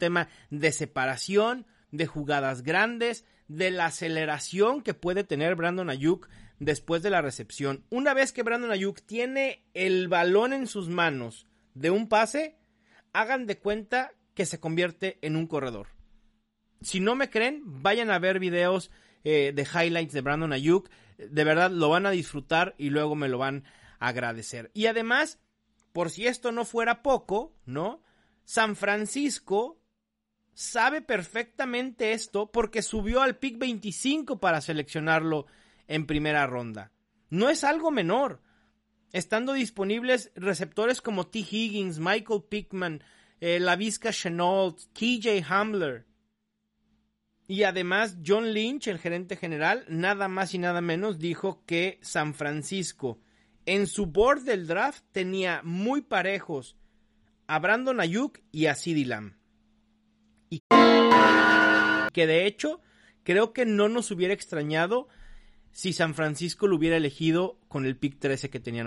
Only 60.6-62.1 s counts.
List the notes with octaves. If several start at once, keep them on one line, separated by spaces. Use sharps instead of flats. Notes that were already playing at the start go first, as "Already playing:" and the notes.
A#3 C4 C#4 E4 C6
G#2 C3 B5